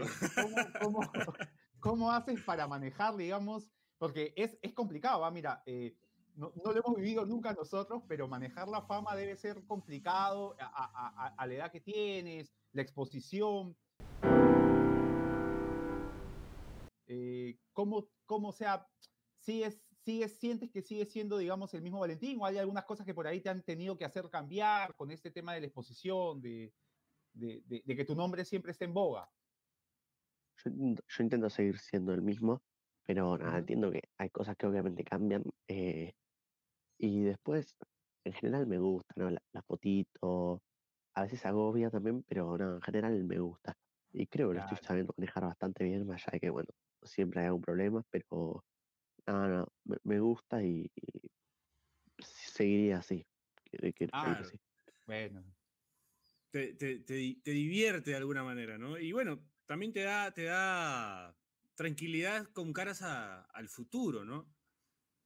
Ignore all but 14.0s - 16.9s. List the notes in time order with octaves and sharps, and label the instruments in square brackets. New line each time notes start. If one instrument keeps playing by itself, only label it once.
[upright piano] G2 C3 E3 G3 A#3 B3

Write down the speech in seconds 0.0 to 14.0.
¿cómo, cómo, cómo haces para manejar, digamos? Porque es, es complicado, ¿va? Mira, eh, no, no lo hemos vivido nunca nosotros, pero manejar la fama debe ser complicado a, a- a- a la edad que tienes, la exposición.